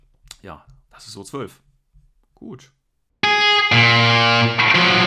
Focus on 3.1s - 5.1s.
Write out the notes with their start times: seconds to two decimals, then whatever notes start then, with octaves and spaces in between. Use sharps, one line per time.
3.24 G#4
3.72 A#2
4.75 F3 F#3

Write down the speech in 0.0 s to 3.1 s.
Ja, das ist O12. Gut.